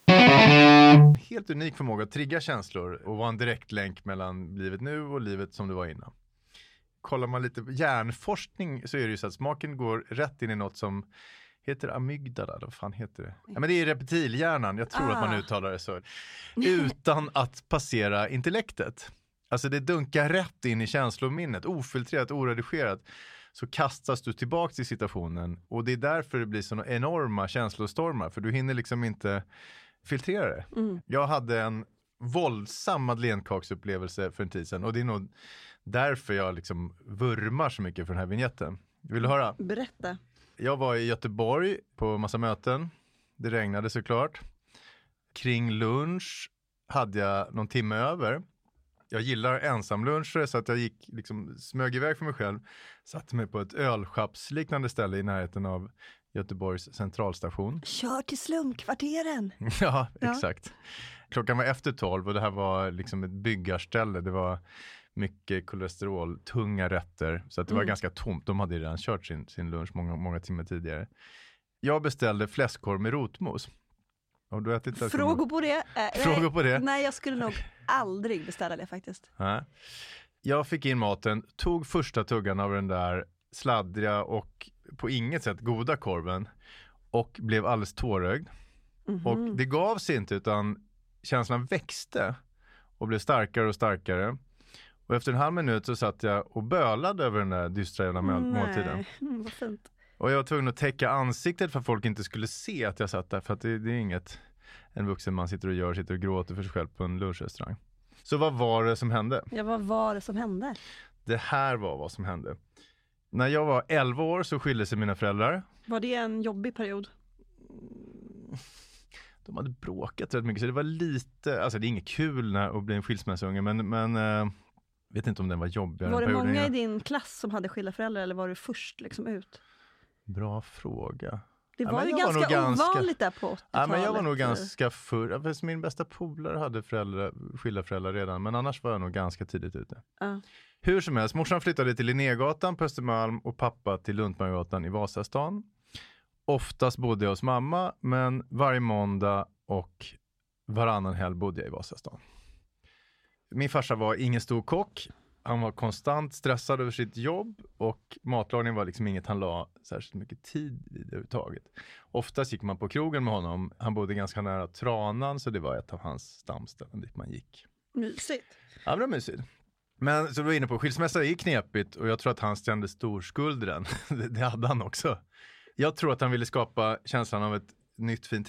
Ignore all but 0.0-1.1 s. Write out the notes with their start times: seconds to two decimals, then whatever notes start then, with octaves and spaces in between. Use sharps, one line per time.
0.08 F#3
0.18 B3
0.28 C#3
0.37 A3
0.47 D3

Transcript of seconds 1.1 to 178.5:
helt unik förmåga att trigga känslor och vara en direkt länk mellan livet nu och livet som det var innan. Kollar man lite hjärnforskning så är det ju så att smaken går rätt in i något som heter amygdala, vad fan heter det? Ja men det är reptilhjärnan, jag tror att man Ah. uttalar det så. Utan att passera intellektet. Alltså det dunkar rätt in i känslominnet, ofiltrerat, oredigerat. Så kastas du tillbaka till situationen och det är därför det blir såna enorma känslostormar, för du hinner liksom inte filtrera det. Jag hade en våldsam madeleinekaksupplevelse för en tid sedan och det är nog därför jag liksom vurmar så mycket för den här vignetten. Vill du höra? Berätta. Jag var i Göteborg på massa möten. Det regnade såklart. Kring lunch hade jag någon timme över. Jag gillar ensamluncher så att jag gick, liksom, smög iväg för mig själv. Satte mig på ett ölschappsliknande ställe i närheten av Göteborgs centralstation. Kör till slumkvarteren. Ja, Ja. exakt. Klockan var efter tolv och det här var liksom ett byggarställe. Det var mycket kolesterol, tunga rätter. Så att det var ganska tomt. De hade redan kört sin, sin lunch många, många timmar tidigare. Jag beställde fläskkorv med rotmos. Har du ätit Frågor på det? Nej. Frågor på det? Nej, jag skulle nog aldrig beställa det faktiskt. Nej. Jag fick in maten, tog första tuggan av den där sladdriga och på inget sätt goda korven och blev alldeles tårögd. Och det gav sig inte utan känslan växte och blev starkare och starkare. Och efter en halv minut så satt jag och bölade över den där dystra jävla må- måltiden. Nej, mm, vad fint. Och jag var tvungen att täcka ansiktet för att folk inte skulle se att jag satt där för att det, det är inget en vuxen man sitter och gör, sitter och gråter för sig själv på en lunchrestaurang. Så vad var det som hände? Ja, vad var det som hände? Det här var vad som hände. När jag var 11 år så skilde sig mina föräldrar. Var det en jobbig period? De hade bråkat rätt mycket så det var lite, alltså det är inget kul när, att bli en skilsmässounge men, men äh, vet inte om den var jobbigare. Var det många i din klass som hade skilda föräldrar eller var du först liksom ut? Bra fråga. Det Ja, var men ju jag var ganska ganska- ovanligt där på 80-talet. Ja, men jag var nog ganska för, ja, fast min bästa polare hade föräldrar, skilda föräldrar redan, men annars var jag nog ganska tidigt ute. Ja. Hur som helst, morsan flyttade till Linnégatan på Östermalm och pappa till Luntmansgatan i Vasastan. Oftast bodde jag hos mamma, men varje måndag och varannan helg bodde jag i Vasastan. Min farsa var ingen stor kock. Han var konstant stressad över sitt jobb och matlagning var liksom inget han la särskilt mycket tid vid överhuvudtaget. Oftast gick man på krogen med honom. Han bodde ganska nära Tranan så det var ett av hans stamställen dit man gick. Mysigt. Ja, det var mysigt. Men så du var inne på, skilsmässa är knepigt och jag tror att han kände stor skuld i den. det, det hade han också. Jag tror att han ville skapa känslan av ett nytt fint